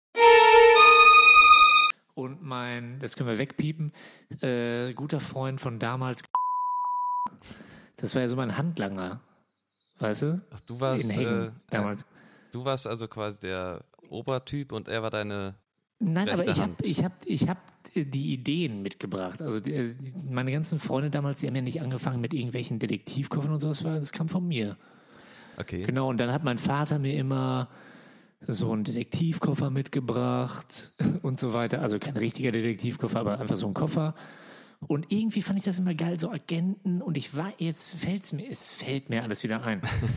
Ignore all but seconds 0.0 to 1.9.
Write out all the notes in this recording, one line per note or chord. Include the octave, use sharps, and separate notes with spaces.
A4 A#4
D#6